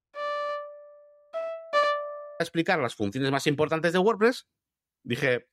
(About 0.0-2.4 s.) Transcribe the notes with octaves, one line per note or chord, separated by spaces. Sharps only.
D5
E5
D5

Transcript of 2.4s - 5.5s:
explicar las funciones más importantes de WordPress, dije,